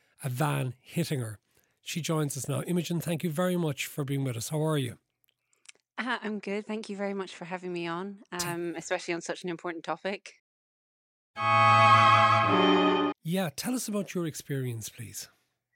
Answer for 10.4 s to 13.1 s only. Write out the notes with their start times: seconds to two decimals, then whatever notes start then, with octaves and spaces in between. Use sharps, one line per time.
11.39 A2 E5 G#5 C#6 D#6 G6
12.45 F#3 D4 F4 G4 G#4 D#5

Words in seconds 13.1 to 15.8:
Yeah, tell us about your experience, please.